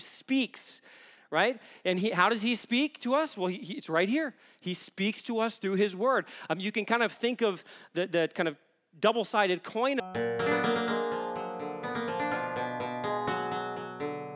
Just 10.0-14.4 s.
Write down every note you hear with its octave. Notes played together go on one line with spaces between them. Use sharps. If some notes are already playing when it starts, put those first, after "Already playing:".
Already playing: F#3
A#2
F#3 A#3
B3 D4
F#3 A#3
A#3
G#3 A#3
F3
F#3
D3
A#2 B3
A#3
F3
D4
B2 F4
B2
B2
G#3
F#3 F#4
F#3
F#3
D3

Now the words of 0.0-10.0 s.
speaks, right? And he, how does he speak to us? Well, he, he, it's right here. He speaks to us through his word. Um, you can kind of think of the, the kind of double sided coin